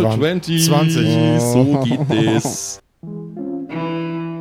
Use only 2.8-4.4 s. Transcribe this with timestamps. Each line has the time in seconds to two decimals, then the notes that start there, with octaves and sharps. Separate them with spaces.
3.03 E3 G#3
3.37 C4 C#4 F4
3.69 E3 D4